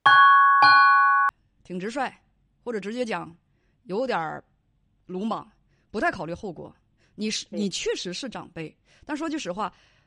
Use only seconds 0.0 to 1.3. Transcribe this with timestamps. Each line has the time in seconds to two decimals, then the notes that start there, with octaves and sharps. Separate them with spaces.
0.06 G#5 C#6 F#6 G#6
0.62 G#5 C#6 F#6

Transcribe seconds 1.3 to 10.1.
挺直率，或者直接讲有点儿鲁莽，不太考虑后果。你是你确实是长辈，但说句实话，